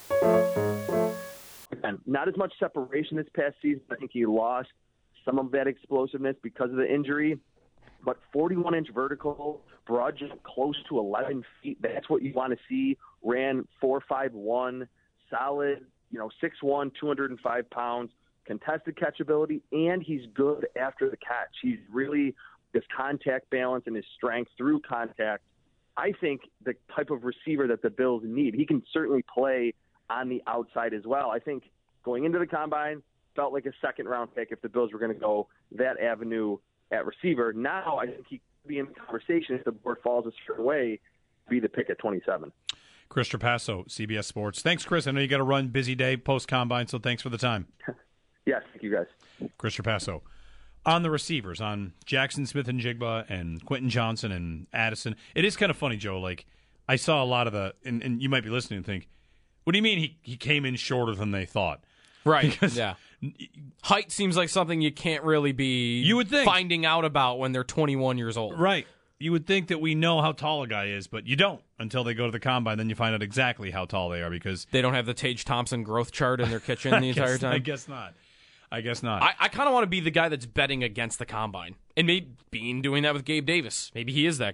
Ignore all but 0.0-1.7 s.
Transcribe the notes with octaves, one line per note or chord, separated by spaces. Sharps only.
C#5
F3 A3
C#5
G#2
F3 A3